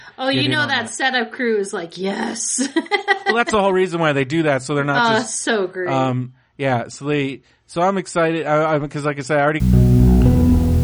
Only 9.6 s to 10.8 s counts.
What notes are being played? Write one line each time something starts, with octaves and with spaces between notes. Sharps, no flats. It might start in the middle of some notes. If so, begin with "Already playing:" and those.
Already playing: B1
B2
B1
E1 B3
E1